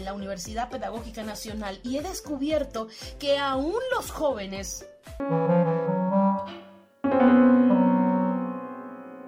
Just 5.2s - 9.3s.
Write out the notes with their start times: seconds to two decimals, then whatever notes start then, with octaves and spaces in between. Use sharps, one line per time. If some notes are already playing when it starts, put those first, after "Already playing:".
Already playing: C#4
5.30 E3
5.47 F3
5.64 E3
5.88 F#3
6.11 G3
7.04 C#4
7.11 C4
7.20 B3
7.28 C4
7.70 G3
7.74 F#3